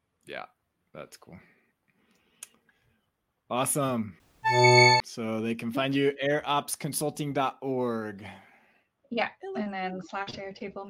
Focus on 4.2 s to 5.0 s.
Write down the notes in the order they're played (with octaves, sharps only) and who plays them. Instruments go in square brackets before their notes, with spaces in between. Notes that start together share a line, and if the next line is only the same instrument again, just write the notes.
[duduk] B2 [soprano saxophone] A5 [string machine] C#7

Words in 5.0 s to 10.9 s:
So they can find you airopsconsulting.org. Yeah, and then slash Airtable